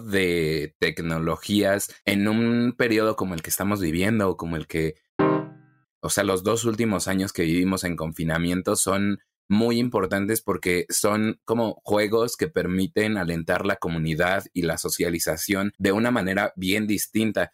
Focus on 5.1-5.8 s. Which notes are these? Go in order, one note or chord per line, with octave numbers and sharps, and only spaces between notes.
C3 D#3 G3 C4 D#4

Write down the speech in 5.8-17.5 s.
o sea, los dos últimos años que vivimos en confinamiento son muy importantes porque son como juegos que permiten alentar la comunidad y la socialización de una manera bien distinta.